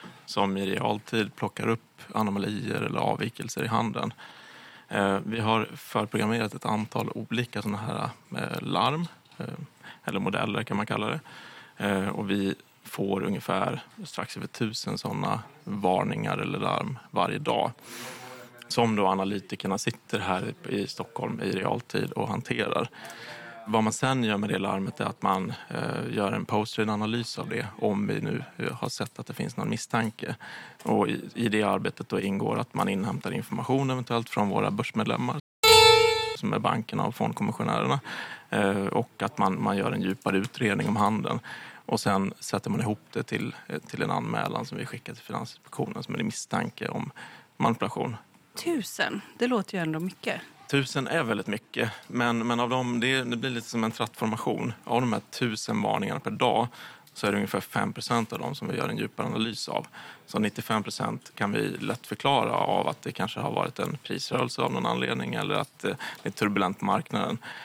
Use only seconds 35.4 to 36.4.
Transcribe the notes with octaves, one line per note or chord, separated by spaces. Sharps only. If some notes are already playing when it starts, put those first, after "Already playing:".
A4 A#4 A5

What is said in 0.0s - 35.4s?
som i realtid plockar upp anomalier eller avvikelser i handeln. Vi har förprogrammerat ett antal olika sådana här larm, eller modeller kan man kalla det. Och vi får ungefär strax över tusen sådana varningar eller larm varje dag som då analytikerna sitter här i Stockholm i realtid och hanterar. Vad man sen gör med det larmet är att man eh, gör en post-analys av det om vi nu eh, har sett att det finns någon misstanke. Och i, i det arbetet då ingår att man inhämtar information eventuellt från våra börsmedlemmar